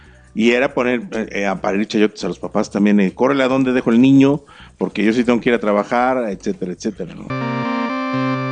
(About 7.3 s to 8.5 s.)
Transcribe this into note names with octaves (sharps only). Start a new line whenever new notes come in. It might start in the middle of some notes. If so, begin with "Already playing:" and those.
Already playing: C3 D5
A#3
C4
C4
C3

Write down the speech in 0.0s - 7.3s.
Y era poner eh, eh, a parir chayotes a los papás también, eh, córrele a dónde dejo el niño, porque yo sí tengo que ir a trabajar, etcétera, etcétera, ¿no?